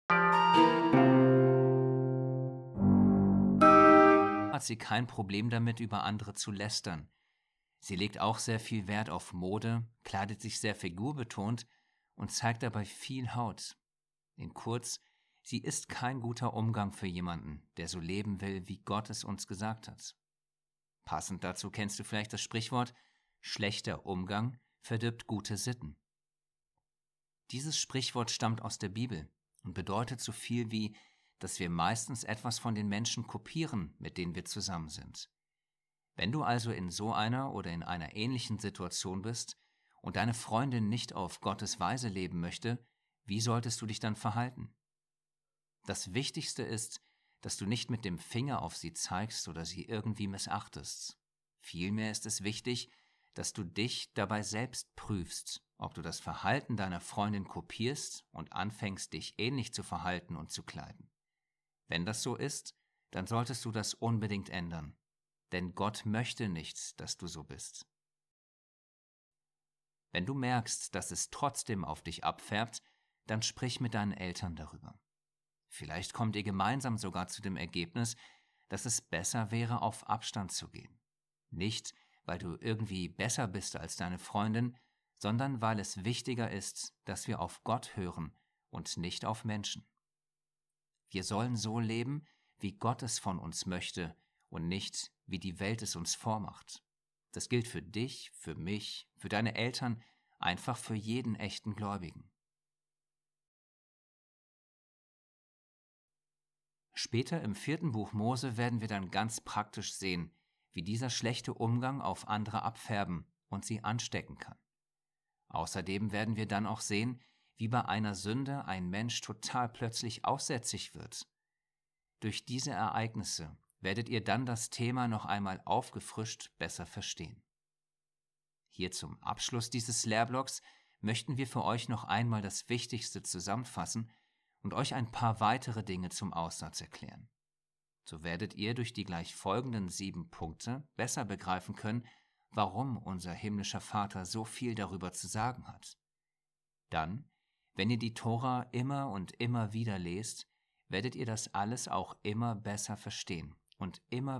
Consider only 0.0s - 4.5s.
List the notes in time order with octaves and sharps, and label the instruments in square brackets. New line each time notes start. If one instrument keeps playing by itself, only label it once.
[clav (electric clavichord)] F3 G4 D5
[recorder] A#5
[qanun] E3 A#3 [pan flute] E4
[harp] C3 F4
[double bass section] G1
[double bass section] G#2 [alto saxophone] D#4 [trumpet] G4 [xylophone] E6